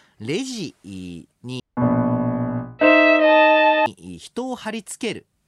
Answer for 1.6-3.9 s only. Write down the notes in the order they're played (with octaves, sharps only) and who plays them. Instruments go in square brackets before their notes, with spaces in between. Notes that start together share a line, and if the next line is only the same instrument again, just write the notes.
[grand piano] A#1 B2
[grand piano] D#4 C5 E7 [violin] E5
[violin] D#5 A5